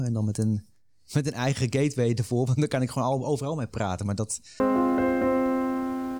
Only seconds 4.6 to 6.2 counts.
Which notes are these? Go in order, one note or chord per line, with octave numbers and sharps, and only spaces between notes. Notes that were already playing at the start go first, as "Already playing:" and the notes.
Already playing: G#3 C4 C5
F4
C5
C4